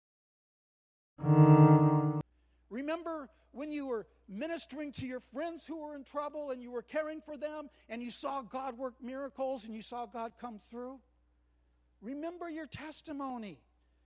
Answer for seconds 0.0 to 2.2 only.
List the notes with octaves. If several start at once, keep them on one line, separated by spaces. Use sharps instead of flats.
D3 D#3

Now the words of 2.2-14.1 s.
Remember when you were ministering to your friends who were in trouble and you were caring for them and you saw God work miracles and you saw God come through? Remember your testimony.